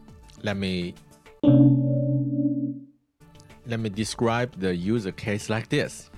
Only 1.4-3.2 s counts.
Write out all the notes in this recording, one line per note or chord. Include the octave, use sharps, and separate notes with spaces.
C3 A#3 C#4 D4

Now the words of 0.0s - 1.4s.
let me